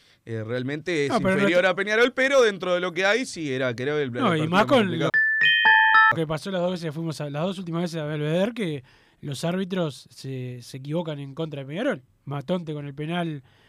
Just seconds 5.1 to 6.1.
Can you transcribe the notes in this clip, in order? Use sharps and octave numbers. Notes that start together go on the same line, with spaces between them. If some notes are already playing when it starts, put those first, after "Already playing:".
A6
A#6 D#7 G7
A5 G#6 A6
E6 A6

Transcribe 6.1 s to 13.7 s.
lo que pasó las dos veces fuimos a, las dos últimas veces a Belvedere, que los árbitros se, se equivocan en contra de Peñarol. Matonte con el penal